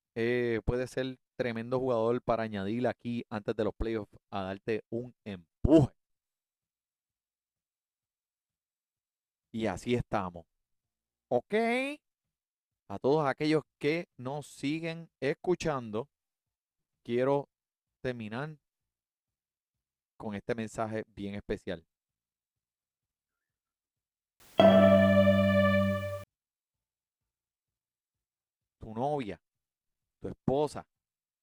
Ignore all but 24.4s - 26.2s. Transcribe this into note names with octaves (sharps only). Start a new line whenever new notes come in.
G2 G3 D5 E5